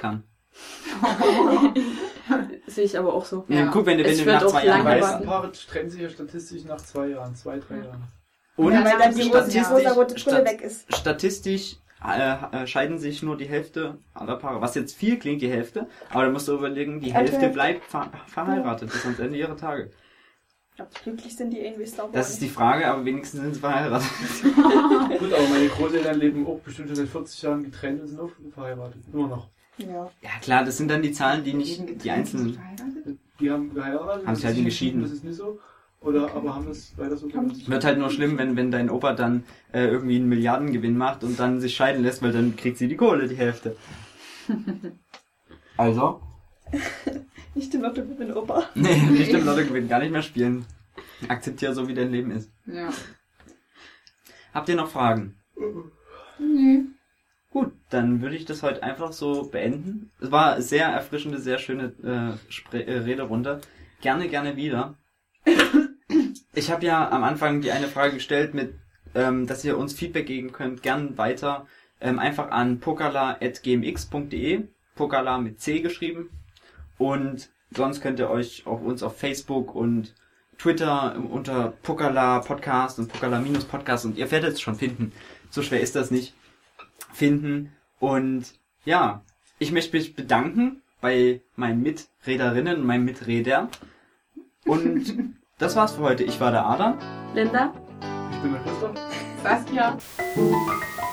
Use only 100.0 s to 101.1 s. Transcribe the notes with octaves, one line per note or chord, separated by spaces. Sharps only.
F#4 F5 B6
D#3 F3 G#3 A3 F4 A4
E4 A5 B5
D6 D#6 C7
A#6
F5 B5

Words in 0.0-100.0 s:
kann. Sehe ich aber auch so. Ja. Guck, wenn du, wenn du nach zwei Die Jahren weißt. meisten Paare trennen sich ja statistisch nach zwei Jahren, zwei, drei Jahren. Und ja, weil dann die rosa, die statistisch, rosa rote Brille weg ist. statistisch äh, scheiden sich nur die Hälfte aller Paare. Was jetzt viel klingt, die Hälfte, aber da musst du überlegen, die Hälfte Hälfte. bleibt ver verheiratet bis ans Ende ihrer Tage. Glücklich sind die irgendwie Star Das ist die Frage, aber wenigstens sind sie verheiratet. Gut, aber meine Großeltern leben auch bestimmt schon seit 40 Jahren getrennt und sind auch verheiratet. Immer noch. Ja. Ja klar, das sind dann die Zahlen, die nicht die einzelnen. Die haben geheiratet. Haben sich halt geschieden. Das ist nicht so. Oder aber haben das weiter so gemacht. Wird halt nur schlimm, wenn, wenn dein Opa dann äh, irgendwie einen Milliardengewinn macht und dann sich scheiden lässt, weil dann kriegt sie die Kohle, die Hälfte. Also? Nicht im Lotto mit dem Opa. Nee, nicht im Lottogewinn, gar nicht mehr spielen. Akzeptiere so, wie dein Leben ist. Ja. Habt ihr noch Fragen? Nö. Gut, dann würde ich das heute einfach so beenden. Es war sehr erfrischende, sehr schöne äh, Spre äh, Rederunde. Gerne, gerne wieder. Ich habe ja am Anfang die eine Frage gestellt mit, ähm, dass ihr uns Feedback geben könnt, gern weiter. Ähm, einfach an pokala.gmx.de, Pokala mit C geschrieben. Und sonst könnt ihr euch auf uns auf Facebook und Twitter unter Pokala Podcast und Pokala Podcast und ihr werdet es schon finden. So schwer ist das nicht. Finden. Und ja, ich möchte mich bedanken bei meinen Mitrederinnen und meinem Miträder. Und das war's für heute. Ich war der Adam. Linda? Ich bin der Christoph. Saskia